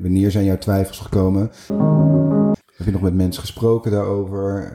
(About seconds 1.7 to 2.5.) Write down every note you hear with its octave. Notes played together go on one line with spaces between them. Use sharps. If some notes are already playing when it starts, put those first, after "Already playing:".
Already playing: F#2 G#3
D#3
F#2
F#2
G#3